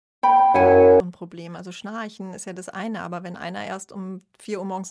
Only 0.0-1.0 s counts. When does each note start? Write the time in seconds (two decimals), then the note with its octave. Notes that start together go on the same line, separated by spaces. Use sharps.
0.23 G5 B5
0.54 F#2 E4 F#5 G#5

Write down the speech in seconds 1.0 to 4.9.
ein Problem. Also Schnarchen ist ja das eine, aber wenn einer erst um vier Uhr morgens